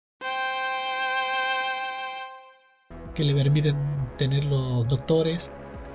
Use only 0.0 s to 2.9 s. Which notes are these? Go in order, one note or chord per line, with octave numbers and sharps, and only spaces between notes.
C5 G5